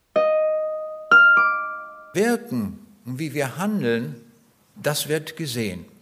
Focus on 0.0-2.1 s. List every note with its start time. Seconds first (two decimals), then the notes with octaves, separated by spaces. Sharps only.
0.16 D#5
1.11 F6
1.37 D6